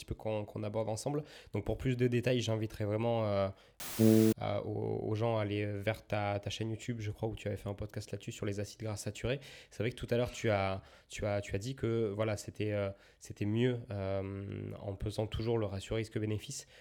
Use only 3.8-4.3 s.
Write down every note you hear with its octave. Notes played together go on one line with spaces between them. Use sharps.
A2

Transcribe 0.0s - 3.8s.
peu qu'on aborde ensemble. Donc pour plus de détails, j'inviterai vraiment euh,